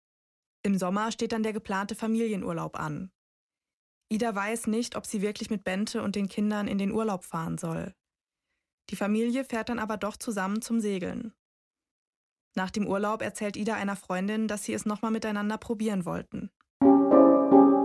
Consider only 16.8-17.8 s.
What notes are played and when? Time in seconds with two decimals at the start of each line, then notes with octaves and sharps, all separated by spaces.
16.82 C#4 G4
17.11 C#4 E4 G#4 C5 D5
17.51 C#4 G4 G#4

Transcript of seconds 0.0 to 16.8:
Im Sommer steht dann der geplante Familienurlaub an. Ida weiß nicht, ob sie wirklich mit Bente und den Kindern in den Urlaub fahren soll. Die Familie fährt dann aber doch zusammen zum Segeln. Nach dem Urlaub erzählt Ida einer Freundin, dass sie es nochmal miteinander probieren wollten.